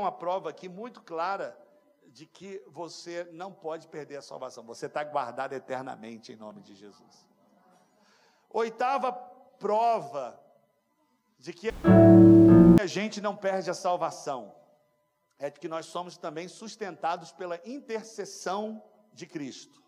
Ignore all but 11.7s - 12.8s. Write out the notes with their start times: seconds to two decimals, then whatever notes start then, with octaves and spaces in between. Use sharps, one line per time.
11.84 A2 F#3 D4 E4
12.48 A#1 F3